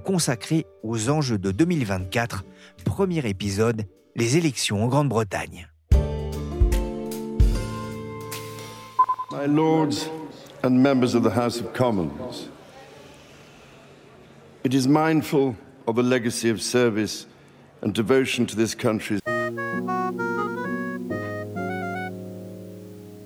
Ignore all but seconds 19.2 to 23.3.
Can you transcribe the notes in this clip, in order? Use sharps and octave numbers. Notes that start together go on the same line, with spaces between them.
A#2 D#5
C#5
F#3 B3
F#4
A#2 A#4
G#4
A#4
B4
F#3 B3 C#5
G#2 D#5
F#3 C#4 F5
F#5
F5
F#5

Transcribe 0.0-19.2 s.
consacrées aux enjeux de 2024. Premier épisode, les élections en Grande-Bretagne. My Lords and members of the House of Commons, it mindful of the legacy of service and devotion to this country